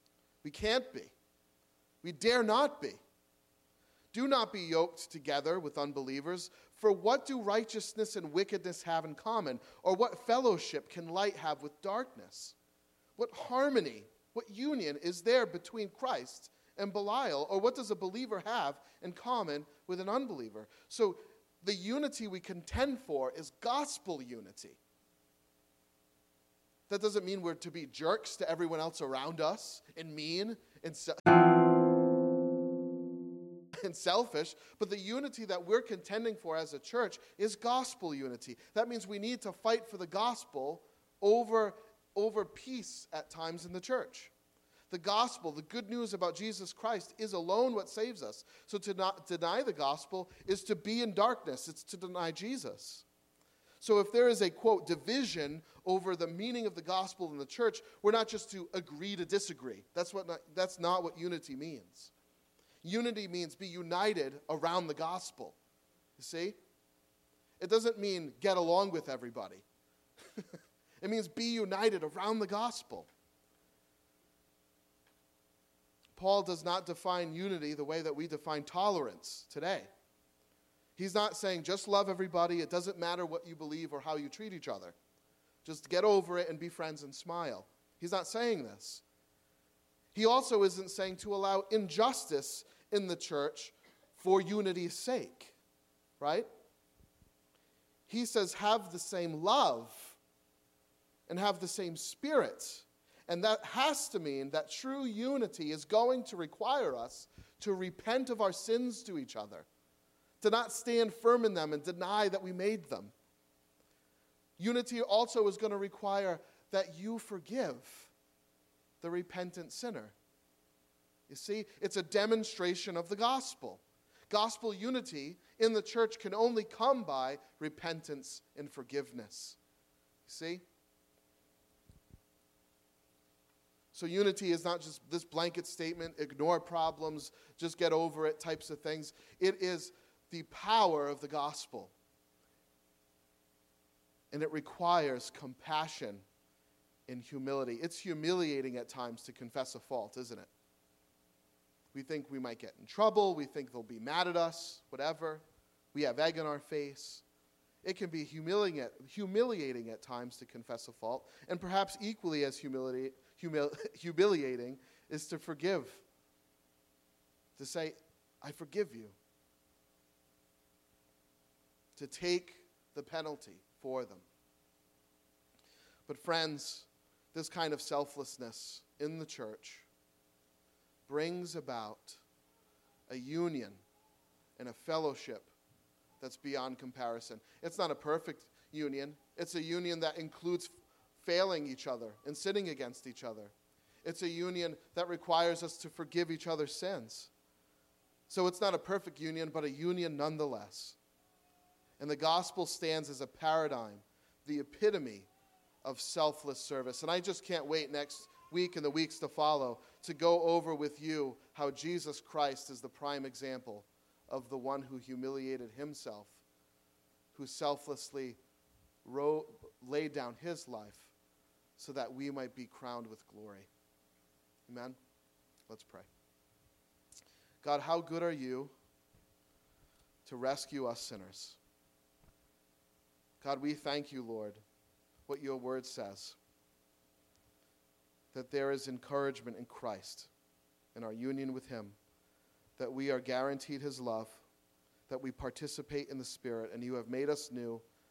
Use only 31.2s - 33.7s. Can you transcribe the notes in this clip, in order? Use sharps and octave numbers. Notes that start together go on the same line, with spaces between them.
E3 F3 B3 C4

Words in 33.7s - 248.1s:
and selfish, but the unity that we're contending for as a church is gospel unity. That means we need to fight for the gospel over, over peace at times in the church. The gospel, the good news about Jesus Christ, is alone what saves us. So to not deny the gospel is to be in darkness, it's to deny Jesus. So if there is a quote division over the meaning of the gospel in the church, we're not just to agree to disagree. That's, what not, that's not what unity means. Unity means be united around the gospel. You see? It doesn't mean get along with everybody. it means be united around the gospel. Paul does not define unity the way that we define tolerance today. He's not saying just love everybody, it doesn't matter what you believe or how you treat each other. Just get over it and be friends and smile. He's not saying this. He also isn't saying to allow injustice in the church for unity's sake, right? He says, have the same love and have the same spirit. And that has to mean that true unity is going to require us to repent of our sins to each other to not stand firm in them and deny that we made them. Unity also is going to require that you forgive the repentant sinner. You see, it's a demonstration of the gospel. Gospel unity in the church can only come by repentance and forgiveness. You see? So, unity is not just this blanket statement, ignore problems, just get over it types of things. It is the power of the gospel. And it requires compassion and humility. It's humiliating at times to confess a fault, isn't it? We think we might get in trouble. We think they'll be mad at us, whatever. We have egg in our face. It can be humiliating at, humiliating at times to confess a fault. And perhaps equally as humili- humil- humiliating is to forgive. To say, I forgive you to take the penalty for them. But, friends, this kind of selflessness in the church brings about a union and a fellowship that's beyond comparison. It's not a perfect union, it's a union that includes failing each other and sinning against each other. It's a union that requires us to forgive each other's sins. So it's not a perfect union, but a union nonetheless. And the gospel stands as a paradigm, the epitome of selfless service. And I just can't wait next week and the weeks to follow to go over with you how Jesus Christ is the prime example of the one who humiliated himself, who selflessly laid down his life so that we might be crowned with glory. Amen? Let's pray. God, how good are you to rescue us sinners? God, we thank you, Lord, what your word says that there is encouragement in Christ, in our union with him, that we are guaranteed his love, that we participate in the Spirit, and you have made us new